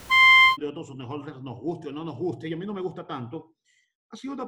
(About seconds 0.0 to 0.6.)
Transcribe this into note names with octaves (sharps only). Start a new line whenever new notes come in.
C6